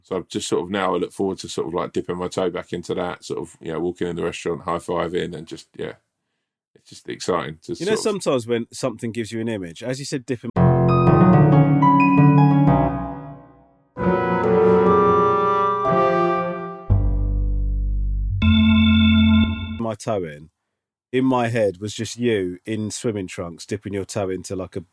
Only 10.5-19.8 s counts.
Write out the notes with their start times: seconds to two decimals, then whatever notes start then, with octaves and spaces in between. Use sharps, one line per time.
10.56 F1
10.89 D#6
11.07 D#1
11.21 F#3
11.33 D3
11.52 C#4
11.82 B5
12.00 D#7
12.17 D3
12.38 G#5
12.51 C#4
12.67 B1
13.98 F2 A#2 F#3 B4
14.44 G3 A4
14.86 G#4 D6
15.85 F3 G4 E5
16.90 G1 G2
18.42 F2 A3